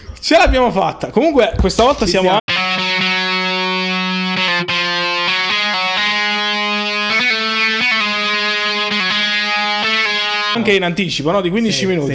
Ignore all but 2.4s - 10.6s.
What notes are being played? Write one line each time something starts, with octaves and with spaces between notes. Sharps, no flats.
F3
F#3
F#3
F#3
F#3
F3
F3
F#3
G#3
F#3
G#3
A3
B3
A3
B3
A3
G#3
G#3
F#3
G#3
A3
G#3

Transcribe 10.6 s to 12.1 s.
anche in anticipo, no? Di 15 Sì, minuti.